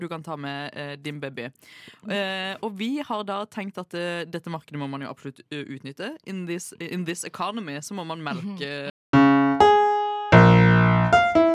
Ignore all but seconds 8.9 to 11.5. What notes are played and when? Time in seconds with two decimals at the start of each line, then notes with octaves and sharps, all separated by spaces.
9.13 C#3
9.60 G#4
10.32 A#1
11.13 F5
11.35 E4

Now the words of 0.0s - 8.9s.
du kan ta med eh, din baby. Eh, og vi har da tenkt at eh, dette markedet må man jo absolutt eh, utnytte. In this, in this economy så må man melke